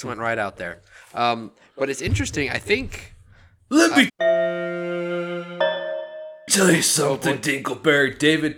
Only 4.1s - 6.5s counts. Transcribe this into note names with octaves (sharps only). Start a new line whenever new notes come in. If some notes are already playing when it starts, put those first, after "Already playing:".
F3 E5
C#5 D#5 A#5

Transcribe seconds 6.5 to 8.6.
tell you something, Dinkleberry, David